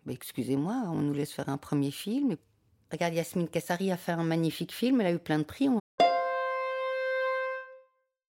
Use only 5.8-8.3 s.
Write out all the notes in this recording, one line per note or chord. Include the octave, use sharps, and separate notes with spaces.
C5 F5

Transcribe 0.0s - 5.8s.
Mais excusez-moi, on nous laisse faire un premier film. Regarde, Yasmine Kassari a fait un magnifique film, elle a eu plein de prix, on